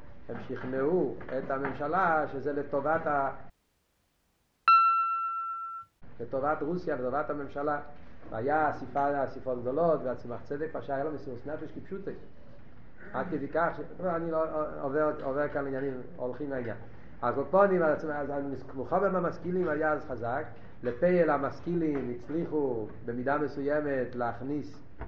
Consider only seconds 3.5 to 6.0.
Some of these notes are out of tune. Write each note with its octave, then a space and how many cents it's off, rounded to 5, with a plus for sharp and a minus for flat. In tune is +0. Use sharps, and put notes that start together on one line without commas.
E6 +35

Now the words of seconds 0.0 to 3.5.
הם שכנעו את הממשלה שזה לטובת, ה,